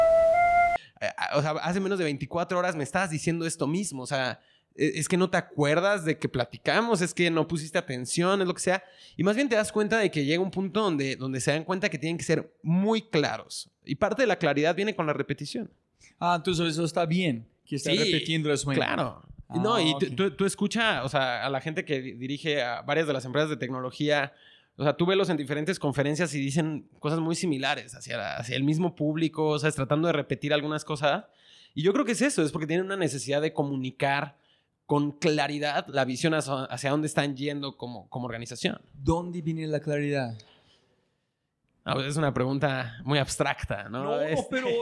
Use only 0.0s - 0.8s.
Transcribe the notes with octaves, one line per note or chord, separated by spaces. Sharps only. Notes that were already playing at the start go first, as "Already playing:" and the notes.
Already playing: E5
F5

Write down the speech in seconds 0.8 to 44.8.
eh, o sea hace menos de 24 horas me estabas diciendo esto mismo. O sea, es que no te acuerdas de que platicamos, es que no pusiste atención, es lo que sea. Y más bien te das cuenta de que llega un punto donde, donde se dan cuenta que tienen que ser muy claros. Y parte de la claridad viene con la repetición. Ah, entonces eso está bien, que está Sí, repitiendo eso. Claro. Ah, no, y tú- ok. tú, tú escucha, o sea, a la gente que dirige a varias de las empresas de tecnología, o sea, tú velos en diferentes conferencias y dicen cosas muy similares hacia, la- hacia el mismo público, o sea, tratando de repetir algunas cosas. Y yo creo que es eso, es porque tienen una necesidad de comunicar con claridad la visión hacia, hacia dónde están yendo como, como organización. ¿Dónde viene la claridad? Ah, pues es una pregunta muy abstracta, ¿no? No, Este- pero